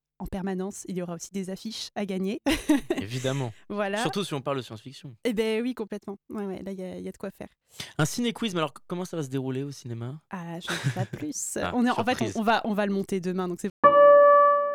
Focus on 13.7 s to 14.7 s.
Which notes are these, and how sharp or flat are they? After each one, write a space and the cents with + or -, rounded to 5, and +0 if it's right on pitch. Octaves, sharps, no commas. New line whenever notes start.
D5 -30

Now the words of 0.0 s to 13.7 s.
en permanence, il y aura aussi des affiches à gagner. Évidemment. voilà. Surtout si on parle de science-fiction. Eh ben oui, complètement. Ouais, ouais, là, il y, a- il y a de quoi faire. Un ciné-quiz, mais alors comment ça va se dérouler au cinéma? Ah, je ne sais pas plus. Ah, on est, en fait, on, on va, on va le monter demain, donc c'est